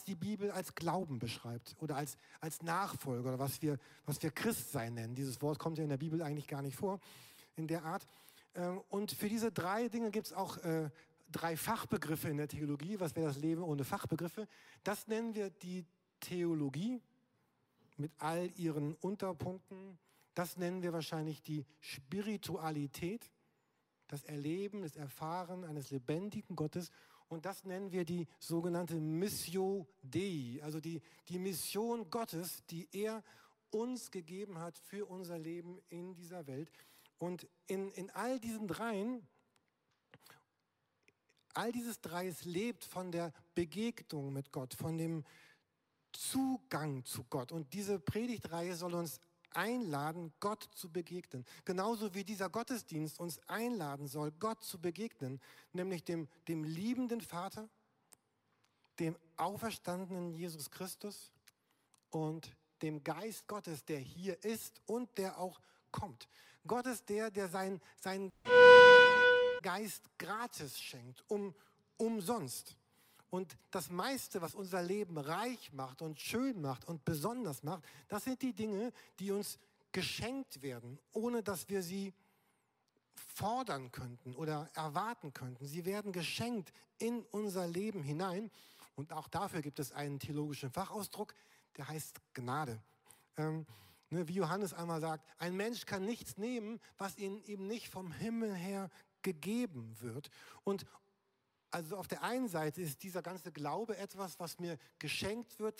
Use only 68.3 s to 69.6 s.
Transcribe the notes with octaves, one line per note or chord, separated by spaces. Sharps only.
B4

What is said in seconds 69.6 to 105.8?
Geist gratis schenkt, um, umsonst. Und das meiste, was unser Leben reich macht und schön macht und besonders macht, das sind die Dinge, die uns geschenkt werden, ohne dass wir sie fordern könnten oder erwarten könnten. Sie werden geschenkt in unser Leben hinein. Und auch dafür gibt es einen theologischen Fachausdruck, der heißt Gnade. Ähm, ne, wie Johannes einmal sagt, ein Mensch kann nichts nehmen, was ihm eben nicht vom Himmel her gegeben wird. Und also auf der einen Seite ist dieser ganze Glaube etwas, was mir geschenkt wird,